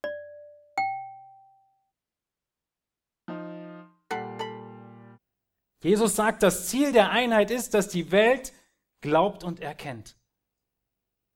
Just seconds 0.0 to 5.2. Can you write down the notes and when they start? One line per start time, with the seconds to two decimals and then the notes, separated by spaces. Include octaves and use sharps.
0.04 D5
0.78 G5
3.28 F3 D#4
4.11 A#2 G3 A4 F#5 B5 C7
4.39 A4 B5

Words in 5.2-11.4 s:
Jesus sagt, das Ziel der Einheit ist, dass die Welt glaubt und erkennt.